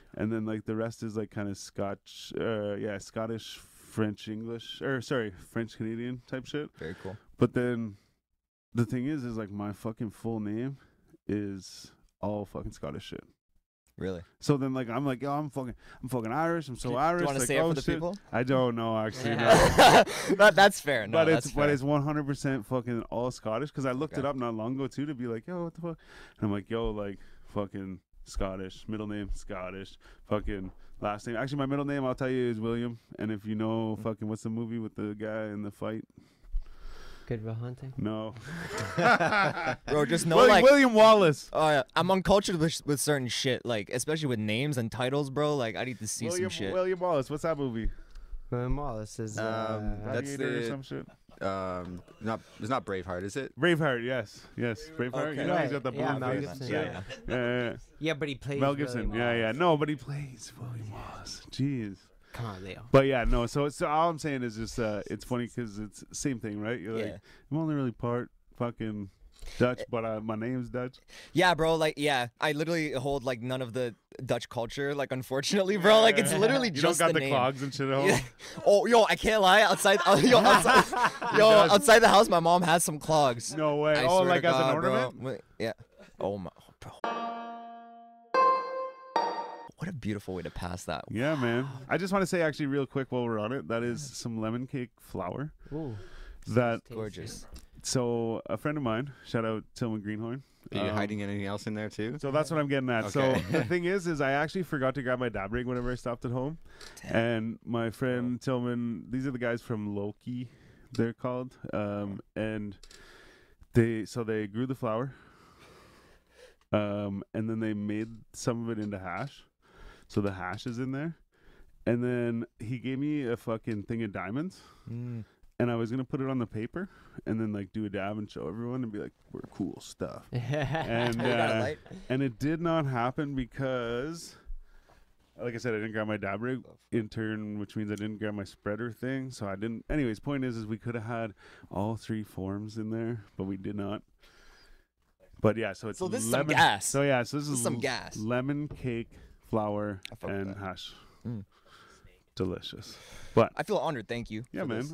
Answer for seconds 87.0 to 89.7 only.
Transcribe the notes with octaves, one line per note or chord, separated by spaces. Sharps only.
A#3
C5
A#5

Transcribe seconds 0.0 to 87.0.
and then like the rest is like kind of Scotch, uh yeah Scottish, French, English, or sorry French Canadian type shit. very cool. But then the thing is, is like my fucking full name is all fucking Scottish shit. Really? So then, like, I'm like, yo, I'm fucking, I'm fucking Irish. I'm so Do you Irish. wanna like, say it oh, for the shit. people? I don't know actually. no. that, that's fair. No, but it's fair. but it's 100 percent fucking all Scottish because I looked it up not long ago too to be like, yo, what the fuck? And I'm like, yo, like fucking Scottish, middle name Scottish, fucking last name. Actually, my middle name I'll tell you is William. And if you know Hmm. fucking what's the movie with the guy in the fight? Goodwill Hunting. No, bro. Just know William, like. William Wallace. Oh yeah, I'm uncultured with, with certain shit, like especially with names and titles, bro. Like I need to see William, some shit. William Wallace. What's that movie? William Wallace is. Um, Uh, That's Gladiator or the- some shit. Um, not it's not Braveheart, is it? Braveheart. Yes, yes, Braveheart. Okay. You know he's got the Yeah, blue Mel face. Gibson. Yeah, Yeah, yeah, yeah, yeah. yeah, but he plays. Mel Gibson. William Yeah, yeah. No, but he plays William Wallace. Jeez. Come on, Leo. But yeah, no. So, so all I'm saying is just uh, it's funny because it's same thing, right? You're like, Yeah. I'm only really part fucking Dutch, but uh, my name's Dutch. Yeah, bro. Like, yeah, I literally hold like none of the Dutch culture. Like, unfortunately, bro. Like, it's literally you just don't got the, the, name. clogs and shit at home. Yeah. Oh, yo, I can't lie. Outside, oh, yo, outside, yo, outside the house, my mom has some clogs. No way. I oh, swear like to as God, an bro. ornament. Wait, Yeah. Oh my, bro.